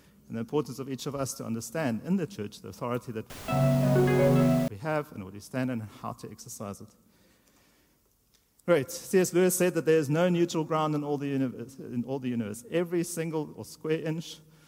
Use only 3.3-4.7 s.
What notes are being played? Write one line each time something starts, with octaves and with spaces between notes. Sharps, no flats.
C#3 F#3 B3 E5
C#3 F#3 B3 D#5
F#4
G#4
C#3 E3 B3 C#5
E5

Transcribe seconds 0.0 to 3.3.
and the importance of each of us to understand in the church the authority that